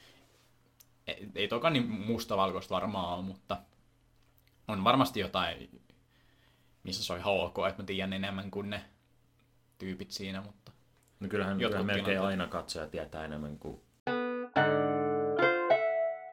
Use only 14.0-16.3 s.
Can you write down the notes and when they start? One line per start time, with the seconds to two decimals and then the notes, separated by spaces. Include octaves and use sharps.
14.07 B3
14.56 G#2 D3 D5 F#5
15.39 F4 C5
15.70 E5 F#5